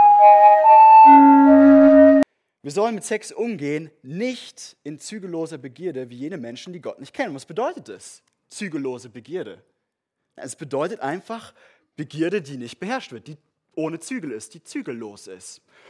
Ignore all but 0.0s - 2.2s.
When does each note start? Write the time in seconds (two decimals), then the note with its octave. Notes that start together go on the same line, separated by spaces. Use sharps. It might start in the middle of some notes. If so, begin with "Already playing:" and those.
Already playing: G#5
0.19 D#5
0.62 A5
1.05 C#4
1.47 D#5
1.90 C#4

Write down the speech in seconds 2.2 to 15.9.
wir sollen mit Sex umgehen, nicht in zügelloser Begierde wie jene Menschen, die Gott nicht kennen. Was bedeutet das? Zügellose Begierde. Es bedeutet einfach Begierde, die nicht beherrscht wird, die ohne Zügel ist, die zügellos ist.